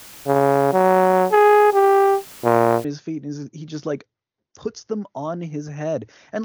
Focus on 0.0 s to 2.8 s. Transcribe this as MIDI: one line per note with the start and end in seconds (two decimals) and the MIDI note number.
0.26 0.71 49
0.73 1.25 54
1.32 1.72 68
1.73 2.15 67
2.44 2.76 46